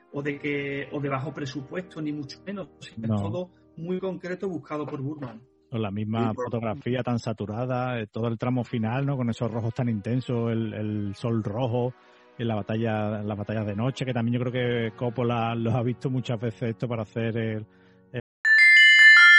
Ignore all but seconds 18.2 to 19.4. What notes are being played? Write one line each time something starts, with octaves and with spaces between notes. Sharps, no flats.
A6
C7
F#7
A6
F6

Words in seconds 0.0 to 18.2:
o de que o de bajo presupuesto ni mucho menos, sino es todo muy concreto buscado por Burman. Con la misma fotografía tan saturada, eh, todo el tramo final, ¿no? Con esos rojos tan intensos, el, el sol rojo, en la batalla, en las batallas de noche, que también yo creo que Coppola los ha visto muchas veces esto para hacer el,